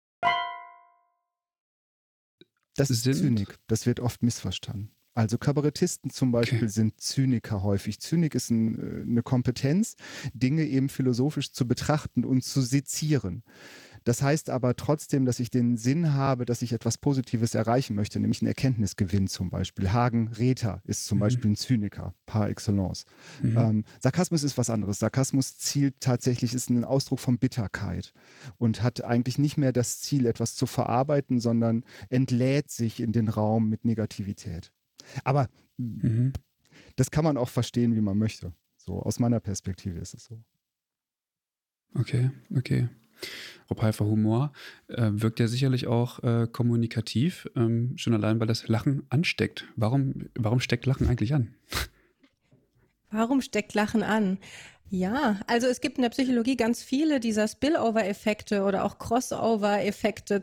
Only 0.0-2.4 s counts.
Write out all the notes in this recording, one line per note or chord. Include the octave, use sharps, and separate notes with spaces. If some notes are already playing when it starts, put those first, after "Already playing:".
F5 B5 C6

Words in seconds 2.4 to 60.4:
das ist sind. Zynik. Das wird oft missverstanden. Also Kabarettisten zum Beispiel okay. sind Zyniker häufig. Zynik ist ein, äh, eine Kompetenz, Dinge eben philosophisch zu betrachten und zu sezieren. Das heißt aber trotzdem, dass ich den Sinn habe, dass ich etwas Positives erreichen möchte, nämlich einen Erkenntnisgewinn zum Beispiel. Hagen Rether ist zum mhm. Beispiel ein Zyniker par excellence. Mhm. Ähm, Sarkasmus ist was anderes. Sarkasmus zielt tatsächlich, ist ein Ausdruck von Bitterkeit und hat eigentlich nicht mehr das Ziel, etwas zu verarbeiten, sondern entlädt sich in den Raum mit Negativität. Aber mhm. das kann man auch verstehen, wie man möchte. So aus meiner Perspektive ist es so. Okay, okay. Frau Pfeiffer, Humor äh, wirkt ja sicherlich auch äh, kommunikativ, ähm, schon allein, weil das Lachen ansteckt. Warum, warum steckt Lachen eigentlich an? Warum steckt Lachen an? Ja, also es gibt in der Psychologie ganz viele dieser Spillover-Effekte oder auch Crossover-Effekte